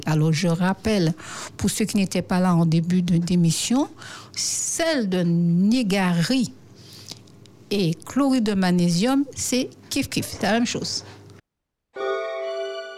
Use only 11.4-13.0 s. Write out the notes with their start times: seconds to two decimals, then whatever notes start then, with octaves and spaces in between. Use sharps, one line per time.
11.96 G4 A4 C5 E5 C#6 D6 A#6
12.43 D6 F#6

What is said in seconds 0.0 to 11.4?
Alors, je rappelle, pour ceux qui n'étaient pas là en début de d'émission, sel de Nigari et chlorure de magnésium, c'est kiff-kiff, c'est la même chose.